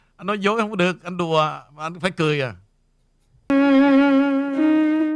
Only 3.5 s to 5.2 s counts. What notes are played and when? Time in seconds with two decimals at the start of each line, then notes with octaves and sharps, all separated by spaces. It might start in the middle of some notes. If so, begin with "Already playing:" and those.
Already playing: C#4
4.55 D#4